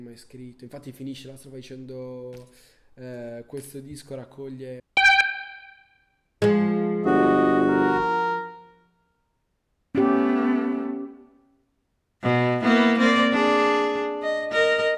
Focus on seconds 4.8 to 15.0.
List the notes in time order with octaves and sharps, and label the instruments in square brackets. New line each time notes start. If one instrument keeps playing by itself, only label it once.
[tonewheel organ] G5
[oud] F3 G#3
[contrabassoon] G1 [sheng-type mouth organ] F#4 [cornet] D#5
[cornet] A#4
[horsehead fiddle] A3 B3 [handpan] C#4 G4
[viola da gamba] B2
A#3 B3 E4
A#3 C4 D5
D4 G#4
D#5
A#4 D#5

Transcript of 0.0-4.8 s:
ho mai scritto. Infatti finisce la strofa dicendo eh, questo disco raccoglie